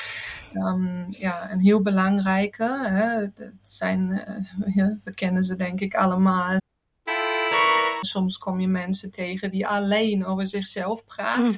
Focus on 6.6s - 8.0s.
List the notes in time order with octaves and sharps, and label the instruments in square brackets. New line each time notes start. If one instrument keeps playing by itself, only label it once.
[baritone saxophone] E4 [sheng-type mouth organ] F4 A4 G5
[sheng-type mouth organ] A#4 B4 D5 [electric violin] A#5 C#6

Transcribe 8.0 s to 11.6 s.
Soms kom je mensen tegen die alleen over zichzelf praten.